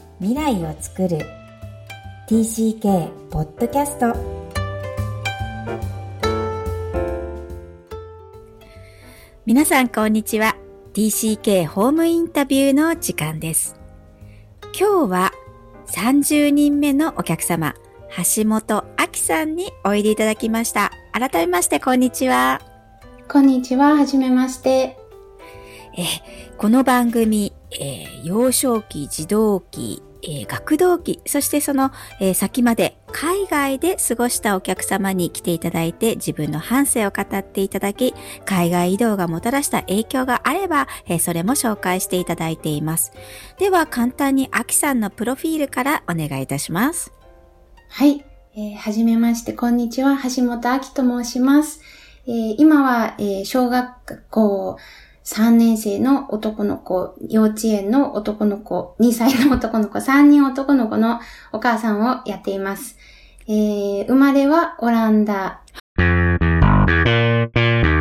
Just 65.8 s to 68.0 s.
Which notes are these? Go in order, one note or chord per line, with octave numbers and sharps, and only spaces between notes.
F2
E2
G1
E2
A#2
A#2
D#2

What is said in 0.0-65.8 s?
未来を作る。TCK ポッドキャスト 皆さんこんにちは。TCK ホームインタビューの時間です。今日は 30人目のお客様 橋本明さんにおいでいただきました。改めましてこんにちは。こんにちは。はじめまして。えこの番組、えー、幼少期、児童期、えー、学童期、そしてその、えー、先まで海外で過ごしたお客様に来ていただいて自分の半生を語っていただき、海外移動がもたらした影響があれば、えー、それも紹介していただいています。では簡単にアキさんのプロフィールからお願いいたします。はい。えー、はじめまして、こんにちは。橋本明と申します。えー、今は、えー、小学校、3年生の男の子、幼稚園の男の子、2歳の男の子、3人男の子の お母さんをやっています。えー、生まれはオランダ